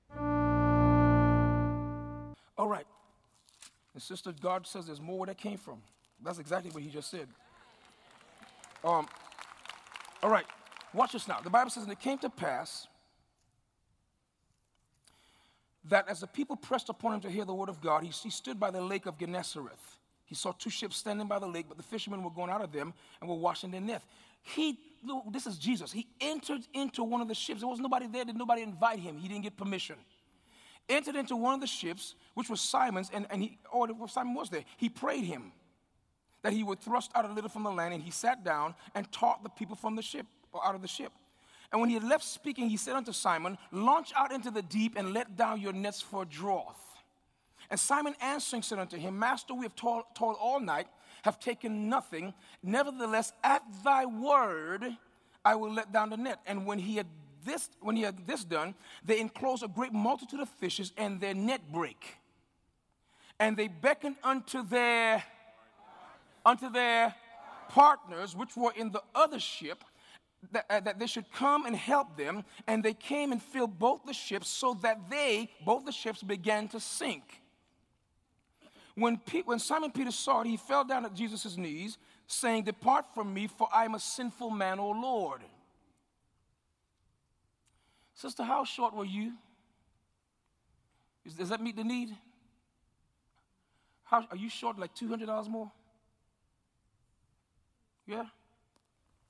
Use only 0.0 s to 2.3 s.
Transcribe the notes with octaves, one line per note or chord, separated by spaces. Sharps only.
A#1 D4